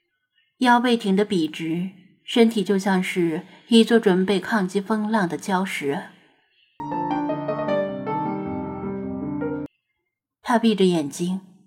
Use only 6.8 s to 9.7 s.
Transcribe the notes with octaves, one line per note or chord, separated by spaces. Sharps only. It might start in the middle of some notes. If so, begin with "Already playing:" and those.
Already playing: D3 A3 A#5
F3 A5
D4 G5
D3 D#5
A3 D#5
D#5
G3 D5
C3
D#3 A4
G3
F2
C3
G3
F2
D3
C4 A#4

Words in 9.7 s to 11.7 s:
他闭着眼睛，